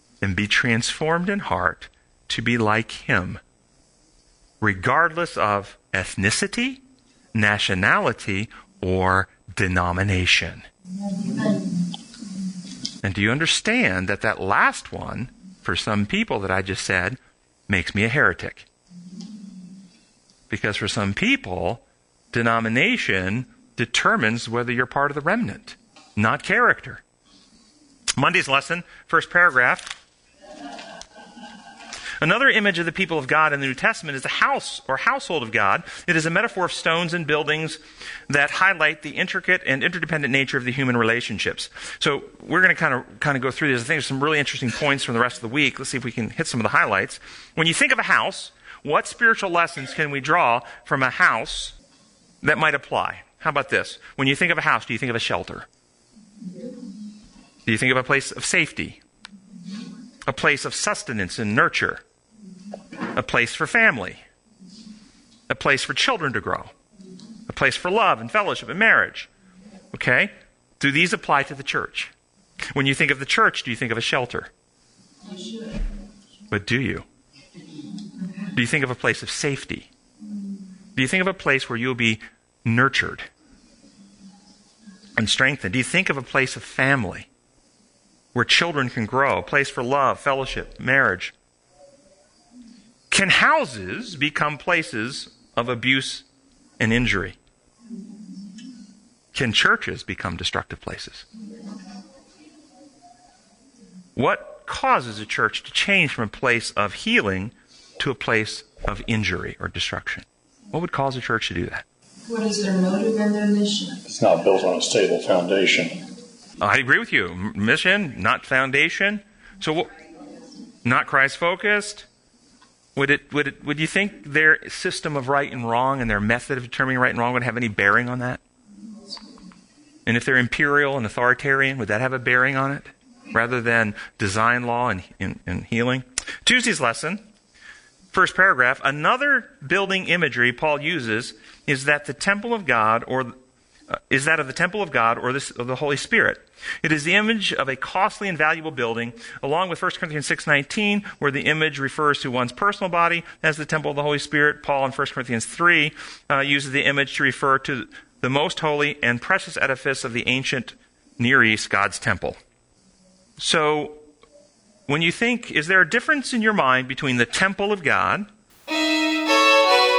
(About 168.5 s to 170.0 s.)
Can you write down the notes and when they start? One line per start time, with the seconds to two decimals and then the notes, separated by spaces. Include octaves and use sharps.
168.68 D#4 E5
169.27 A4 C#5
169.66 F#4 B4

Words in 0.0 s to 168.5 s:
and be transformed in heart to be like Him regardless of ethnicity, nationality, or denomination. And do you understand that that last one, for some people that I just said, makes me a heretic? Because for some people, denomination determines whether you're part of the remnant, not character. Monday's lesson, first paragraph, Another image of the people of God in the New Testament is the house or household of God. It is a metaphor of stones and buildings that highlight the intricate and interdependent nature of the human relationships. So we're going to kind of kind of go through these. I think there's some really interesting points from the rest of the week. Let's see if we can hit some of the highlights. When you think of a house, what spiritual lessons can we draw from a house that might apply? How about this? When you think of a house, do you think of a shelter? Do you think of a place of safety? A place of sustenance and nurture? a place for family, a place for children to grow, a place for love and fellowship and marriage. Okay? Do these apply to the church? When you think of the church, do you think of a shelter? But do you? Do you think of a place of safety? Do you think of a place where you'll be nurtured and strengthened? Do you think of a place of family where children can grow, a place for love, fellowship, marriage? Can houses become places of abuse and injury? Can churches become destructive places? What causes a church to change from a place of healing to a place of injury or destruction? What would cause a church to do that? What is their motive and their mission? It's not built on a stable foundation. I agree with you. Mission, not foundation. So, not Christ focused, would it, would it, would you think their system of right and wrong and their method of determining right and wrong would have any bearing on that? And if they're imperial and authoritarian, would that have a bearing on it? Rather than design law and, and, and healing? Tuesday's lesson, first paragraph, another building imagery Paul uses is that the temple of God or is that of the temple of God or this, of the Holy Spirit. It is the image of a costly and valuable building, along with 1 Corinthians 6.19, where the image refers to one's personal body as the temple of the Holy Spirit. Paul in 1 Corinthians 3 uh, uses the image to refer to the most holy and precious edifice of the ancient Near East, God's temple. So, when you think, is there a difference in your mind between the temple of God,